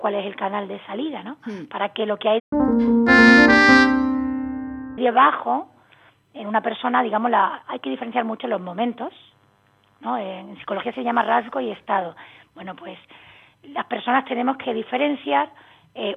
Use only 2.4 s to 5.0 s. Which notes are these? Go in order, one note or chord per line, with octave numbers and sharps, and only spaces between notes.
D4
C4
A#3
A#3
C4 F4
A#3
C4
D4
D4 G4
C4